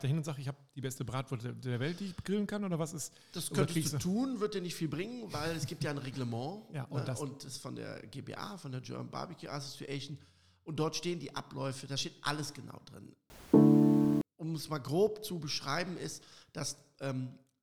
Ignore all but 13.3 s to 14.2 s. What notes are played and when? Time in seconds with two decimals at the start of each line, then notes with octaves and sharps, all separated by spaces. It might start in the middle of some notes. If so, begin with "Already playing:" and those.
13.53 D3 A3 E4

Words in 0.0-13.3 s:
ich da hin und sage, ich habe die beste Bratwurst der- Welt, die ich grillen kann oder was ist? Das könntest du tun, wird dir nicht viel bringen, weil es gibt ja ein Reglement Ja, und ne, das- und das ist von der GBA, von der German Barbecue Association und dort stehen die Abläufe, da steht alles genau drin.